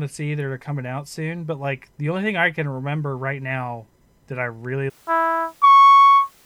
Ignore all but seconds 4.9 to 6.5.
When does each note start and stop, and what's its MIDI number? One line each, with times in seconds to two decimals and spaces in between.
5.09 5.46 64
5.63 6.23 85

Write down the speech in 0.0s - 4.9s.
to see that are coming out soon. But like the only thing I can remember right now that I'm really